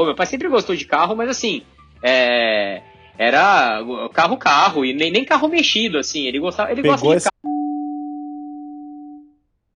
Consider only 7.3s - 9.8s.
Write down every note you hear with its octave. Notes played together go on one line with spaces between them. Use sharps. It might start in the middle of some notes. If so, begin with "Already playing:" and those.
D4 F#5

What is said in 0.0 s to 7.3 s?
meu pai sempre gostou de carro, mas assim, é, era carro carro e nem, nem carro mexido assim, ele gostava, ele gosta Pegou de essa